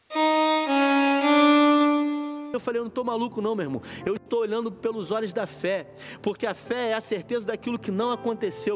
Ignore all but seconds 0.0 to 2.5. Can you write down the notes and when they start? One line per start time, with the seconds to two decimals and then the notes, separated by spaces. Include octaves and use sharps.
0.13 D#4
0.68 C#4
1.23 D4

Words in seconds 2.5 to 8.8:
Eu falei, eu não estou maluco não, meu irmão. Eu estou olhando pelos olhos da fé, porque a fé é a certeza daquilo que não aconteceu.